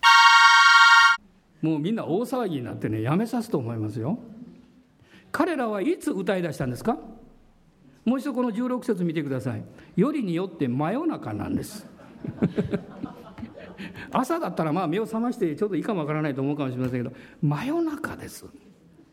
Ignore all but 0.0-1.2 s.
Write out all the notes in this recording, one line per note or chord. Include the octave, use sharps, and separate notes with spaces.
A#5 C#6 F6 G6 A#6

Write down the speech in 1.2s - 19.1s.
もうみんな大騒ぎになってねやめさすと思いますよ。彼らはいつ歌い出したんですか？もう一度この16節見てください。よりによって真夜中なんです。朝だったらまあ目を覚ましてちょっといいかもわからないと思うかもしれませんけど真夜中です。